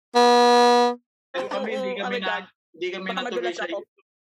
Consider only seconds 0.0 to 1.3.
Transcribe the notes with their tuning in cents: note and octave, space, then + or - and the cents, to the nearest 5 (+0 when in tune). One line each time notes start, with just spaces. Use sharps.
B3 -35